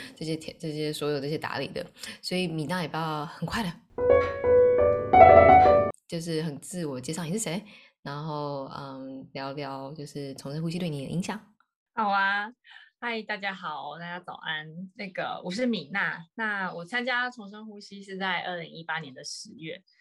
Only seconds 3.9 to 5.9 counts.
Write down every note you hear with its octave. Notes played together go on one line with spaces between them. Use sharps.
B4
C#5
B4
D5
F#5
E5
D5
E5
F#5
D5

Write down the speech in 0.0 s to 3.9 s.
这些这些，这些所有这些打理的，所以米娜也不要很快的，